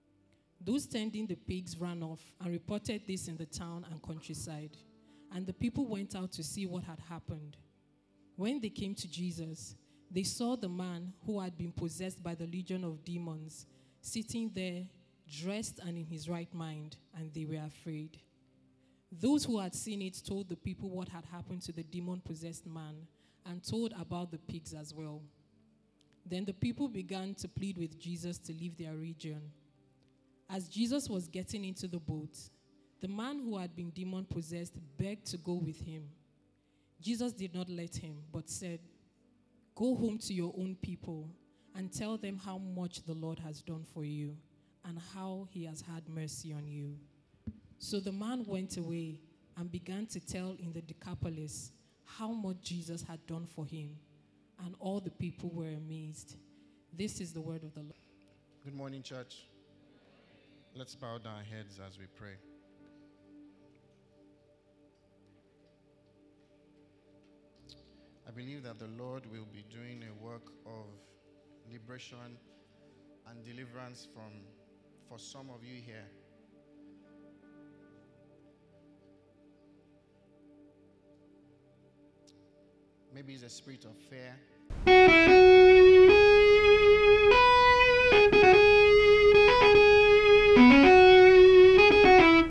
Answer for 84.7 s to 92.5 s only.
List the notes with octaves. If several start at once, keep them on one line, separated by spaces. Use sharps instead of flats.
F#4
E4
F#4
G#4
B4
G#4
G#4
F#4
G#4
G#4
B4
G#4
G#4
B3
C#4
F#4
G#4
G#4
F#4
E4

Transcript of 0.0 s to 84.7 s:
Those tending the pigs ran off and reported this in the town and countryside, and the people went out to see what had happened. When they came to Jesus, they saw the man who had been possessed by the legion of demons sitting there, dressed and in his right mind, and they were afraid. Those who had seen it told the people what had happened to the demon possessed man and told about the pigs as well. Then the people began to plead with Jesus to leave their region. As Jesus was getting into the boat, the man who had been demon possessed begged to go with him. Jesus did not let him, but said, Go home to your own people and tell them how much the Lord has done for you and how he has had mercy on you. So the man went away and began to tell in the Decapolis how much Jesus had done for him, and all the people were amazed. This is the word of the Lord. Good morning, church. Let's bow down our heads as we pray. I believe that the Lord will be doing a work of liberation and deliverance from for some of you here. Maybe it's a spirit of fear.